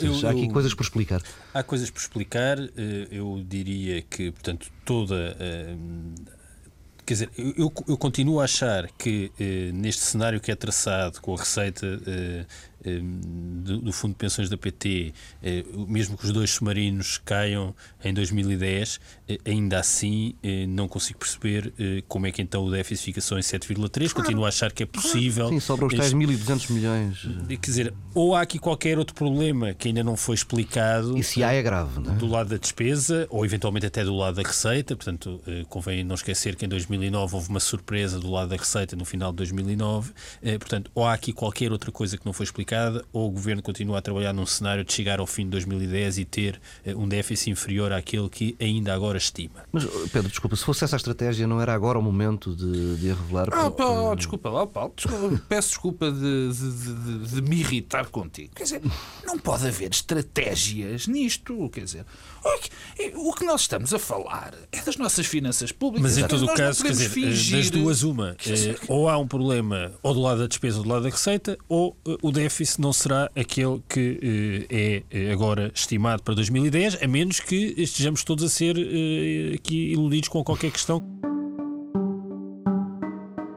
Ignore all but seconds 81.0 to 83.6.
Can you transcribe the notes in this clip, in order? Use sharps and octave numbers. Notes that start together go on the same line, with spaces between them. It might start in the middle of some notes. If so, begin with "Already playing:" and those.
Already playing: G3
D4
D4
G3
D4
G3
D#4
D#4